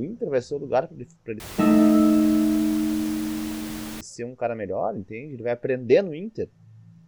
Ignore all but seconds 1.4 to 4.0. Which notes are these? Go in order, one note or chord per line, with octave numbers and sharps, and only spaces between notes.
A3 D#4 E5